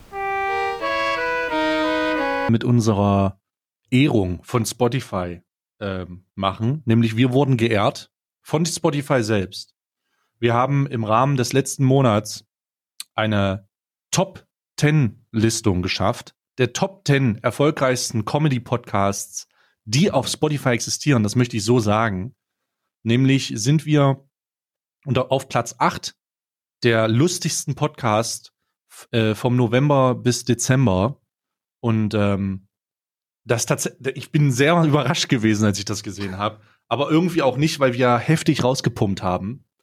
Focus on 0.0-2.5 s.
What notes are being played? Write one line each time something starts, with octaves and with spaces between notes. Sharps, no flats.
G4
A#4
E4 C#5
B4
D#4 A#4
B4
C#4